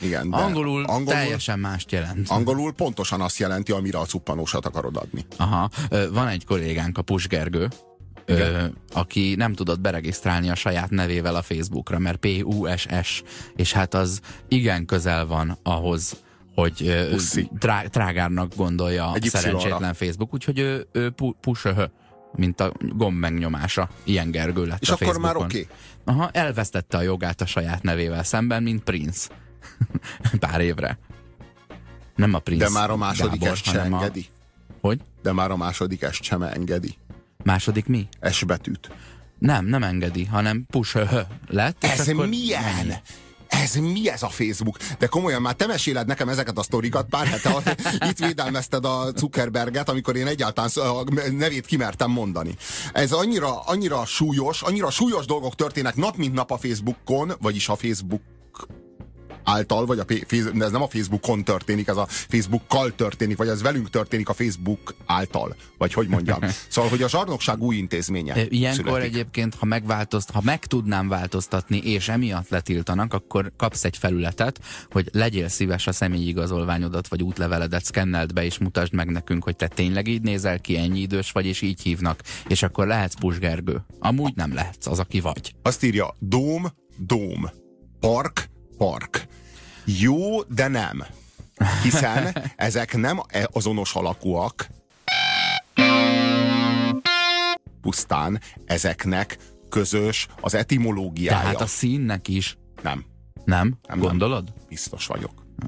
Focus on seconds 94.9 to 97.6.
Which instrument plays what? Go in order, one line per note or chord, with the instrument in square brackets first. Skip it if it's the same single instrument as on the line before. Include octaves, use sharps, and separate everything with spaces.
[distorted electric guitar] F#5 G5
[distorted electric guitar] A#2 [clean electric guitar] C4 C5 D5
[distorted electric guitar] F4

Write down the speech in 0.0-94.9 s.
Igen, igen, angolul, angolul teljesen mást jelent. Angolul pontosan azt jelenti, amire a cuppanósat akarod adni. Aha. Van egy kollégánk, a Pusgergő, Ö, aki nem tudott beregisztrálni a saját nevével a Facebookra, mert P-U-S-S, és hát az igen közel van ahhoz, hogy trá, trágárnak gondolja Egy a szerencsétlen Facebook, úgyhogy ő, ő pu, push mint a gomb megnyomása. Ilyen Gergő lett És a akkor Facebookon. már oké. Okay. Aha, elvesztette a jogát a saját nevével szemben, mint Prince. Pár évre. Nem a Prince De már a második Gábor, est sem engedi. A... Hogy? De már a második est sem engedi. Második mi? S betűt. Nem, nem engedi, hanem push lett. Ez milyen? Mennyi? Ez mi ez a Facebook? De komolyan már te meséled nekem ezeket a sztorikat pár hete, itt védelmezted a Zuckerberget, amikor én egyáltalán a nevét kimertem mondani. Ez annyira, annyira súlyos, annyira súlyos dolgok történnek nap mint nap a Facebookon, vagyis a Facebook által, vagy a ez nem a Facebookon történik, ez a Facebookkal történik, vagy ez velünk történik a Facebook által, vagy hogy mondjam. Szóval, hogy a zsarnokság új intézménye. Ilyenkor születik. egyébként, ha megváltozt, ha meg tudnám változtatni, és emiatt letiltanak, akkor kapsz egy felületet, hogy legyél szíves a személyi igazolványodat, vagy útleveledet szkenneld be, és mutasd meg nekünk, hogy te tényleg így nézel ki, ennyi idős vagy, és így hívnak. És akkor lehetsz pusgergő. Amúgy nem lehetsz az, aki vagy. Azt írja, dóm, dóm. Park, park. Jó, de nem. Hiszen ezek nem e- azonos alakúak,